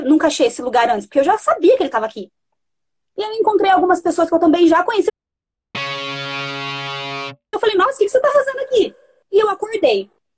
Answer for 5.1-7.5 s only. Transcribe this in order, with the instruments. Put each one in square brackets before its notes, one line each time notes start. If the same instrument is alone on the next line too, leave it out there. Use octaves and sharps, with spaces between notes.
[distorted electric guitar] C#3 C#4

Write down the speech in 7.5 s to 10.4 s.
Eu falei, nossa, o que você está fazendo aqui? E eu acordei. O